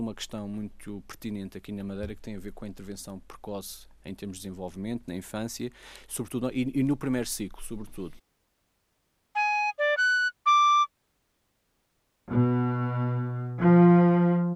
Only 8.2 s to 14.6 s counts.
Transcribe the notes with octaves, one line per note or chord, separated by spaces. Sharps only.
G#5
D5
F#6
D6
B2
F3